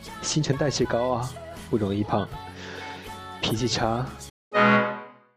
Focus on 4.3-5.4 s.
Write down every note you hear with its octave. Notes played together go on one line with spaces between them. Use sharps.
B2 G#3 C#4 D#5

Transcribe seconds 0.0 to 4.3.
新陈代谢高啊，不容易胖。脾气差，